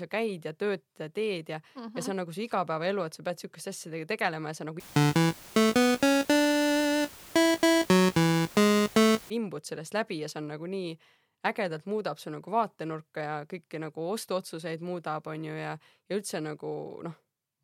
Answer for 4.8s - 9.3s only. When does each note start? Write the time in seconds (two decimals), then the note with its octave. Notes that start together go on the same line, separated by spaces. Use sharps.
4.96 D3
5.16 E3
5.56 A3
5.76 B3
6.03 C#4
6.30 D4
7.36 E4
7.63 E4
7.90 F#3
8.16 E3
8.57 G#3
8.96 A3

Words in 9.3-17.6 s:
imbud sellest läbi ja see on nagu nii ägedalt muudab su nagu vaatenurka ja kõiki nagu ostuotsuseid muudab, on ju, ja, ja üldse nagu noh